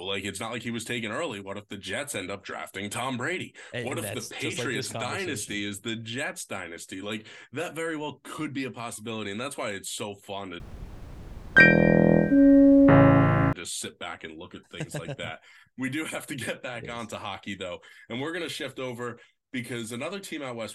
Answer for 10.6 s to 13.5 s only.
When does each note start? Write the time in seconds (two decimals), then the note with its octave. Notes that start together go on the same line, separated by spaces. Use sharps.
11.57 E1 G6 A#6 D7
12.31 C#4
12.88 A1 C#3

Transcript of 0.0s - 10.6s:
Like, it's not like he was taken early. What if the Jets end up drafting Tom Brady? And what if the just like Patriots dynasty is the Jets dynasty? Like that very well could be a possibility, and that's why it's so fun to